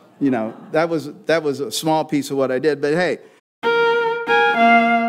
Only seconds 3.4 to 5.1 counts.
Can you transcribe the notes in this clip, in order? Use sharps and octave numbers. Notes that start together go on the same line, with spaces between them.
A#4
A#4 G#5
A#3 F5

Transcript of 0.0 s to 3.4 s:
You know, that was, that was a small piece of what I did, but hey,